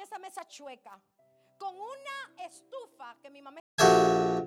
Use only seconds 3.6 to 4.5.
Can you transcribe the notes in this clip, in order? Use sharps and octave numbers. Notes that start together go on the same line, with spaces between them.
A#1 F#4 G4 A4 E5 G#5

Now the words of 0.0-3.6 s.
esa mesa chueca, con una estufa que mi mamá